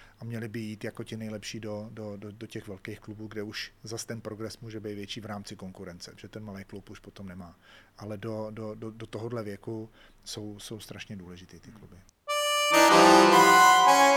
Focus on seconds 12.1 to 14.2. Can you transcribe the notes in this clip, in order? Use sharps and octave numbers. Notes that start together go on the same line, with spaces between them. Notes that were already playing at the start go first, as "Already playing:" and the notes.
D5
E3 D4 D#4
E3 F3 G3
F#5 B5 C6
C#4 G#5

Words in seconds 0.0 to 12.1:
a měli by jít jako ti nejlepší do, do, do, do těch velkých klubů, kde už zase ten progres může být větší v rámci konkurence, že ten malý klub už potom nemá. Ale do, do, do, do tohohle věku jsou, jsou strašně důležité ty kluby.